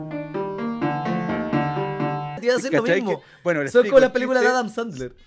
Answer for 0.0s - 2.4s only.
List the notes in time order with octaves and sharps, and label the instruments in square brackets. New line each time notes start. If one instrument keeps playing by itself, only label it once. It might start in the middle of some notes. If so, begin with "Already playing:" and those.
Already playing: [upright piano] D#3
[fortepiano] D4
G3
A#3
[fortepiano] D3 [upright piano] E3
[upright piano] F3 [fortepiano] A3
[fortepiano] D#2 [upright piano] D#3
[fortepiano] D3
G3
D3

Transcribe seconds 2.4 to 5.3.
Te iba a decir lo mismo. Que- bueno, Son como las el películas de. Adam Sandler.